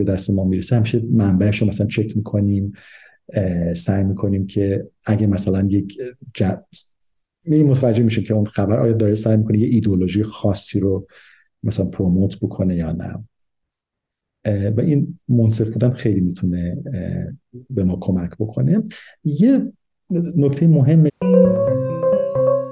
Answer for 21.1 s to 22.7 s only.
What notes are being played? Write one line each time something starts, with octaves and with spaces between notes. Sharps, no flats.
F#3 B4
C5
A2 C#5
C#5
C3 C5
E3
C5
G3 C#5
C3 C5
C#5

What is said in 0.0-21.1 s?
دست ما می‌رسه همیشه منبعش رو مثلا چک می‌کنیم سعی می‌کنیم که اگه مثلا یک می متوجه میشیم که اون خبر آیا داره سعی می‌کنه یه ایدولوژی خاصی رو مثلا پروموت بکنه یا نه. و این منصف بودن خیلی می‌تونه به ما کمک بکنه. یه نکته مهم